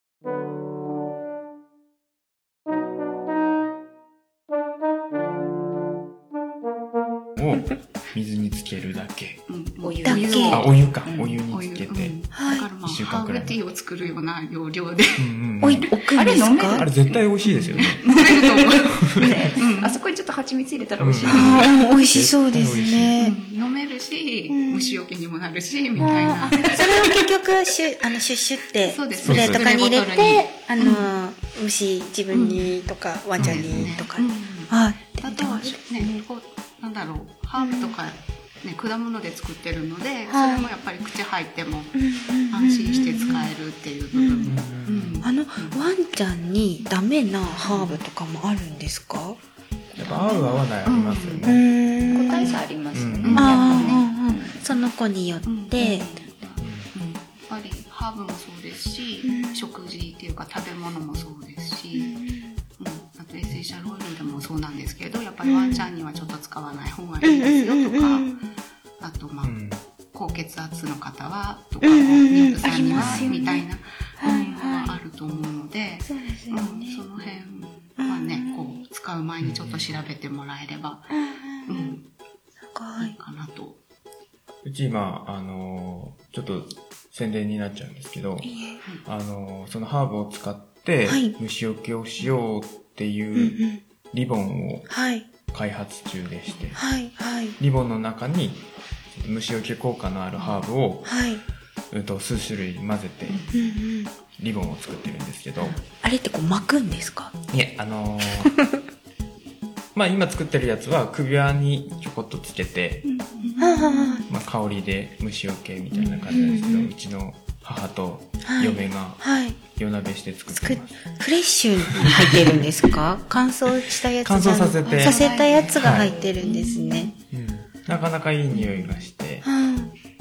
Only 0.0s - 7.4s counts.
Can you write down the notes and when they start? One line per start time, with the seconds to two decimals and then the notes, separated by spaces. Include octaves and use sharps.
0.24 D3 F#3 B3
0.85 D4
2.67 B2 F#3 D#4
2.99 D4
3.28 D#4
4.51 D4
4.82 D#4
5.11 D3 F3 D4
5.72 D4
6.33 D4
6.63 A#3
6.94 A#3